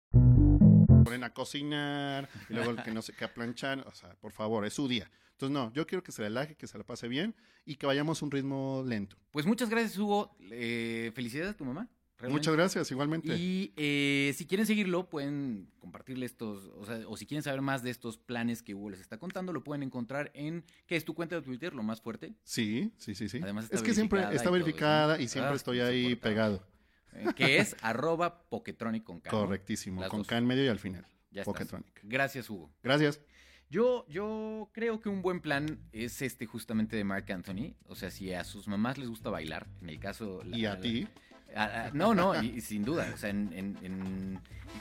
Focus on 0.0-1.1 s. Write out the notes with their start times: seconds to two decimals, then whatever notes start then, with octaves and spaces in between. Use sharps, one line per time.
0.14 A#1 B2
0.35 G1 C#4 D4
0.61 A2 E3 G#3
0.89 F2 C3 A3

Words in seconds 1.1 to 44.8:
ponen a cocinar y luego el que no sé qué a planchar. O sea, por favor, es su día. Entonces, no, yo quiero que se relaje, que se la pase bien y que vayamos a un ritmo lento. Pues muchas gracias, Hugo. Eh, felicidades a tu mamá. Realmente. Muchas gracias, igualmente. Y eh, si quieren seguirlo, pueden compartirle estos, o sea, o si quieren saber más de estos planes que Hugo les está contando, lo pueden encontrar en, ¿qué es tu cuenta de Twitter? Lo más fuerte. Sí, sí, sí, sí. Además está es que siempre y está todo verificada y siempre Ah, estoy ahí pegado. eh, que es arroba Poketronic con K. Correctísimo. Con dos. K en medio y al final. Ya estás. Poketronic. Gracias, Hugo. Gracias. Yo, yo creo que un buen plan es este justamente de Mark Anthony. O sea, si a sus mamás les gusta bailar, en el caso... la- Y a la- ti. A- a- no, no, y, y sin duda. O sea, en, en- en el